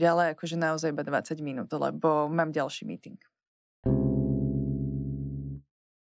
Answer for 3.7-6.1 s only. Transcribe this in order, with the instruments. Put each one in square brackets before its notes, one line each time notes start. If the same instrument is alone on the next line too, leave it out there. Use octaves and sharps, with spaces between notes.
[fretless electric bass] C#2 C3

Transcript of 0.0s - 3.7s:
ale akože naozaj iba 20 minút, lebo mám ďalší meeting.